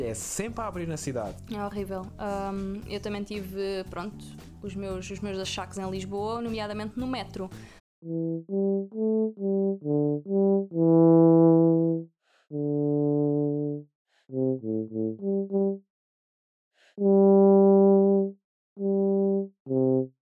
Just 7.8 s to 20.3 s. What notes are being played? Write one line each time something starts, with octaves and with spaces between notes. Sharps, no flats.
E3
G3
A3
G3
D3
G3
E3
D3
C3
A2
A2
G3
G3
G3
G3
C3